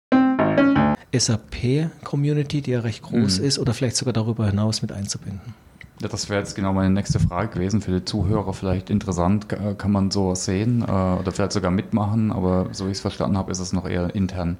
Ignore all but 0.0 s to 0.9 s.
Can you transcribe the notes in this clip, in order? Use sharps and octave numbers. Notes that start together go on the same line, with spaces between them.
C4
G#1
C#4
D2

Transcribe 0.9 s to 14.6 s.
SAP-Community, die ja recht groß mhm. ist, oder vielleicht sogar darüber hinaus mit einzubinden. Ja, das wäre jetzt genau meine nächste Frage gewesen. Für die Zuhörer vielleicht interessant. Kann man sowas sehen äh, oder vielleicht sogar mitmachen? Aber so wie ich es verstanden habe, ist es noch eher intern.